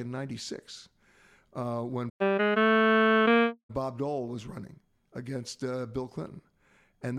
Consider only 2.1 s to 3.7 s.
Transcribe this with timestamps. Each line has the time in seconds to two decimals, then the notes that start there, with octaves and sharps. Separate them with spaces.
2.21 G3
2.39 G#3
2.56 A3
3.27 A#3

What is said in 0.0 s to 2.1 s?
in '96, uh, when